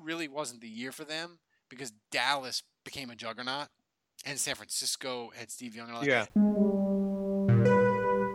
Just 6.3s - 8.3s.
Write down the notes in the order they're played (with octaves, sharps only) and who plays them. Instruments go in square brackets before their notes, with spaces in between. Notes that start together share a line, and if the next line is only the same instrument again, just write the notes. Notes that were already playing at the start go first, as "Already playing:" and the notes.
[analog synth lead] G#3
G3
[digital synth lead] A#2
B4
[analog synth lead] G3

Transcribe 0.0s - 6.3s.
really wasn't the year for them because Dallas became a juggernaut and San Francisco had Steve Young and all that. Yeah.